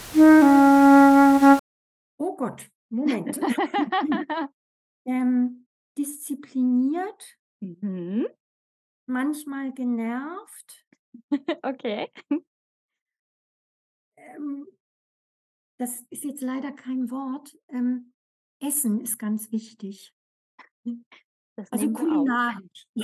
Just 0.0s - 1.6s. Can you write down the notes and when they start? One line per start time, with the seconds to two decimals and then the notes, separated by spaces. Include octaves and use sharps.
0.15 D#4
0.42 C#4
1.41 C#4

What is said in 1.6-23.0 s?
Oh Gott, Moment. Ähm, diszipliniert Mhm. manchmal genervt. Okay. Ähm das ist jetzt leider kein Wort. Ähm, Essen ist ganz wichtig. Das Also auf. kulinarisch.